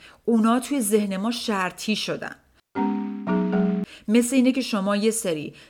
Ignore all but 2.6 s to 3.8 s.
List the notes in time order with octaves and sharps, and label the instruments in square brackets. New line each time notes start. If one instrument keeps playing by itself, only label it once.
[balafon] G#3 B3 C#4 G4
F#3 B3 D#4 G#4
F#3 G#3 G#4